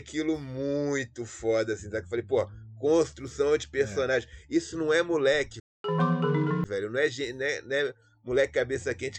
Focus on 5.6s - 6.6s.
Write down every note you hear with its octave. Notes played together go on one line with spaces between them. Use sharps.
E3 G#4
F3 B3 C6 D6
D3 G#4
D#4
F3 A4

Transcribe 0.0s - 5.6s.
aquilo muito foda, assim, sabe? Falei, pô, construção de personagem. É. Isso não é moleque,